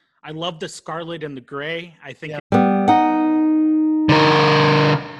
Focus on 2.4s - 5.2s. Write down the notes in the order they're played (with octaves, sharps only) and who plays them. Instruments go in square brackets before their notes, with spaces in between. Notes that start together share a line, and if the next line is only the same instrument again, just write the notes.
[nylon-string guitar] G3 B3
D#4 F#5
[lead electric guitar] D3 A#4